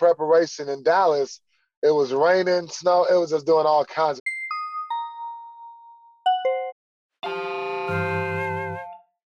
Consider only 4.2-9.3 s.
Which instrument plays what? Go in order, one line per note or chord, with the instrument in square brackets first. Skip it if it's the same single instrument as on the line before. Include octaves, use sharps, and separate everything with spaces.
[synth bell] C7
D#6
A#5
F#5
C5
[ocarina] G4 [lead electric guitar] F5 A5
[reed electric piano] G2 E3 F6 [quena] C5